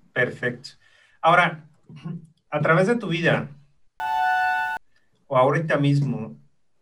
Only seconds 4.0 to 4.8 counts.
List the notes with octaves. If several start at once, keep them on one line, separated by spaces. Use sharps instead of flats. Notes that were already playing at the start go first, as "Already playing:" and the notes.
Already playing: F#5 A5